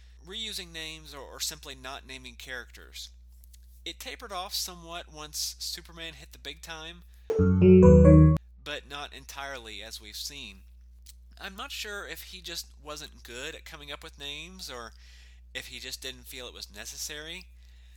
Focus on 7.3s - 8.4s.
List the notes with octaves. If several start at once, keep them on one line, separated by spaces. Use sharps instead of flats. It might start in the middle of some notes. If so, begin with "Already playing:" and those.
Already playing: A4
F#2
F#3
D#2 B4
D#3 C#5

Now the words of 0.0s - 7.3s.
reusing names or, or simply not naming characters. It tapered off somewhat once Superman hit the big time,